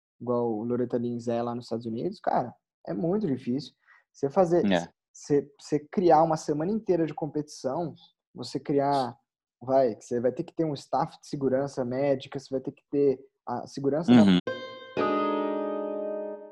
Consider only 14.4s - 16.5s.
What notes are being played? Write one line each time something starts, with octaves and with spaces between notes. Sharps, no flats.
C5
G#3 D4 D#4 F#4 A4 D#6